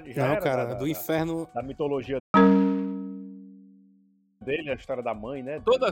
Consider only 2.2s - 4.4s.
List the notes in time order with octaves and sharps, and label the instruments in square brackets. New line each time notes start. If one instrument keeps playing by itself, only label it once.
[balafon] G3 C#4 A#4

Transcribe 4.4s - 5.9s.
dele, a história da mãe, né? Toda